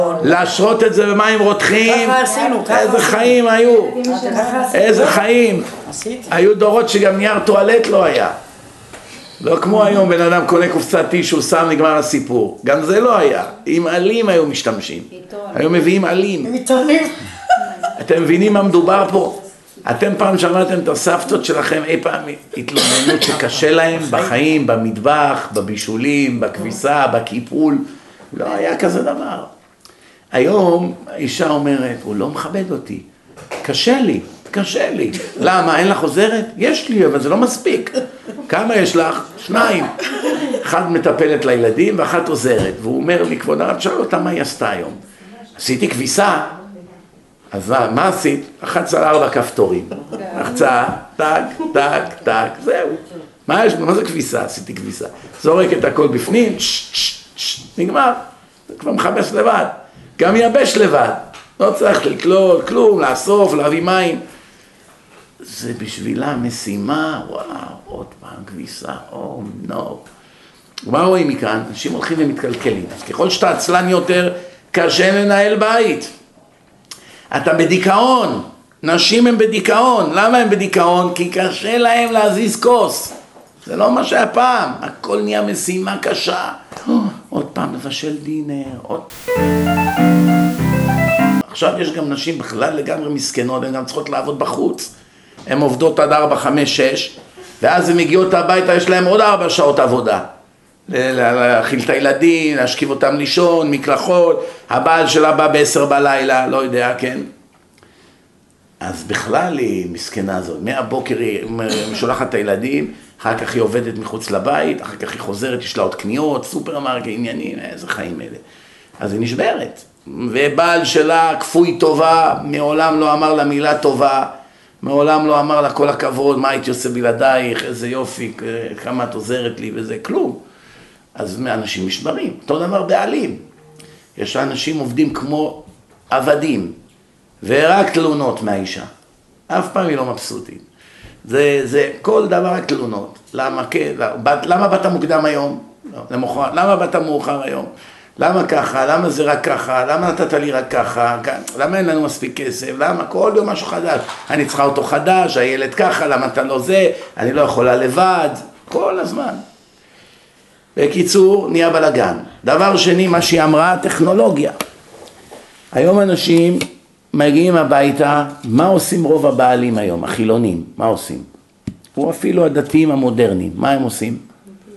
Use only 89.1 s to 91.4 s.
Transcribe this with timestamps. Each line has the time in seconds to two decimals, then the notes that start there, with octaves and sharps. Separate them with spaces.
89.28 B4
89.36 F2 D3 A3 D4 A4
89.66 F5
89.77 A5
89.87 G5
89.97 D3 F3 B3 D4 F5
90.28 F5
90.58 E2 C3 E3 G3
90.73 C5
90.88 G5
90.98 E5
91.08 E5
91.19 D3 G3 C4 F5